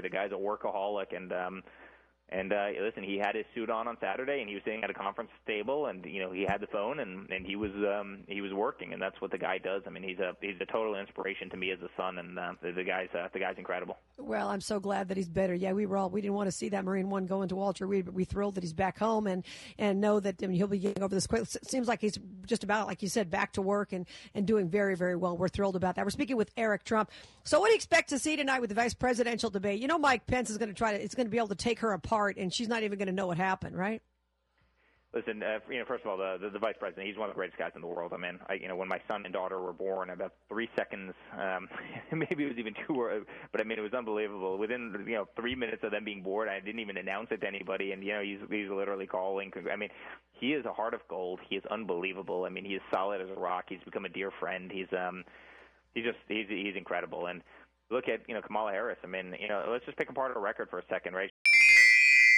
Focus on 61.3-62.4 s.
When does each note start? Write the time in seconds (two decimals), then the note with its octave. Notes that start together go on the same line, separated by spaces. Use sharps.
61.46 D7
61.53 C7
61.61 D#7
61.69 C7
61.77 B6